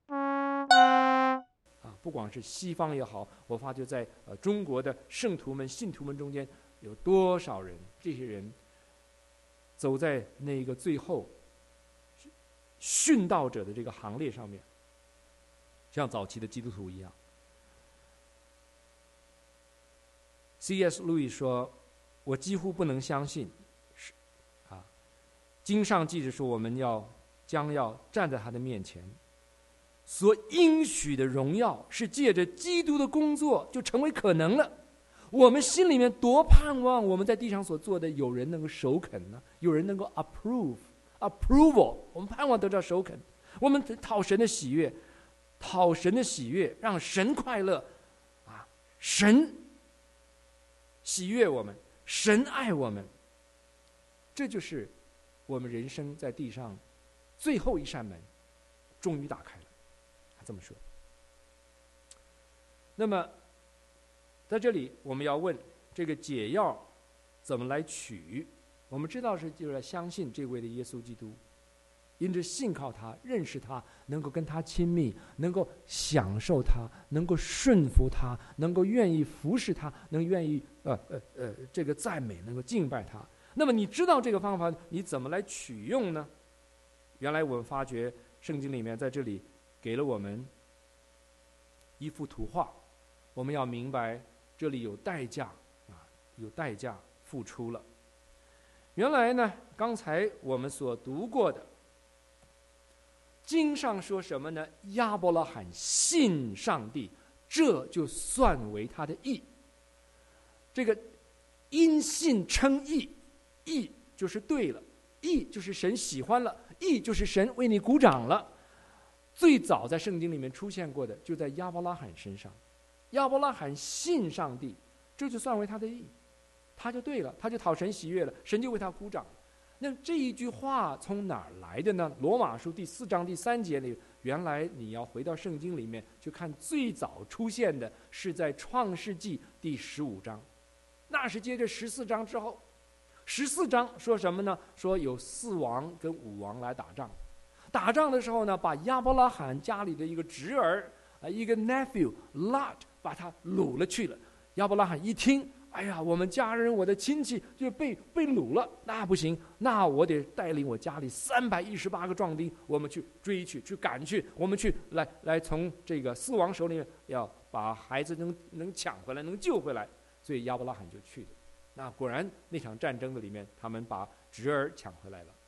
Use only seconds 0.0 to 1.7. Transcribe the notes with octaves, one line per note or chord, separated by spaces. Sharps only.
C#4
C4 F#5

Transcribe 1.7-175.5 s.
啊，不管是西方也好，我发觉在呃中国的圣徒们、信徒们中间，有多少人？这些人走在那个最后殉道者的这个行列上面，像早期的基督徒一样。C.S. 路易说：“我几乎不能相信，是啊，经上记着说我们要。”将要站在他的面前，所应许的荣耀是借着基督的工作就成为可能了。我们心里面多盼望我们在地上所做的有人能够首肯呢？有人能够 approve approval，我们盼望得到首肯。我们讨神的喜悦，讨神的喜悦，让神快乐啊！神喜悦我们，神爱我们，这就是我们人生在地上最后一扇门，终于打开了。这么说。那么，在这里我们要问这个解药怎么来取？我们知道是就是要相信这位的耶稣基督，因着信靠他、认识他，能够跟他亲密，能够享受他，能够顺服他，能够愿意服侍他，能愿意呃呃呃这个赞美，能够敬拜他。那么你知道这个方法，你怎么来取用呢？原来我们发觉圣经里面在这里给了我们一幅图画。我们要明白，这里有代价啊，有代价付出了。原来呢，刚才我们所读过的经上说什么呢？亚伯拉罕信上帝，这就算为他的义。这个因信称义，义就是对了，义就是神喜欢了，义就是神为你鼓掌了。最早在圣经里面出现过的，就在亚伯拉罕身上。亚伯拉罕信上帝，这就算为他的义，他就对了，他就讨神喜悦了，神就为他鼓掌。那这一句话从哪儿来的呢？罗马书第四章第三节里，原来你要回到圣经里面去看，最早出现的是在创世纪第十五章，那是接着十四章之后。十四章说什么呢？说有四王跟五王来打仗，打仗的时候呢，把亚伯拉罕家里的一个侄儿啊，一个 nephew Lot。把他掳了去了，亚伯拉罕一听，哎呀，我们家人，我的亲戚就被被掳了，那不行，那我得带领我家里三百一十八个壮丁，我们去追去，去赶去，我们去来来从这个四王手里面要把孩子能能抢回来，能救回来，所以亚伯拉罕就去了。那果然那场战争的里面，他们把侄儿抢回来了，